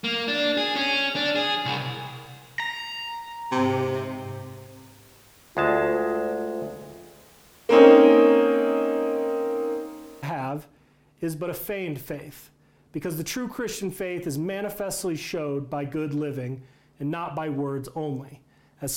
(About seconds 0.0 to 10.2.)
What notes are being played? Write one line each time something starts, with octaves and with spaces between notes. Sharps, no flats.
A#3
D4
G#4
C#4
D4
G#4
C2
A#5
G#2 C3
D2 G#3 F4 A5
A#3 C4 C#4 D#4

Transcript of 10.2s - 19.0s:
have is but a feigned faith, because the true Christian faith is manifestly showed by good living and not by words only. As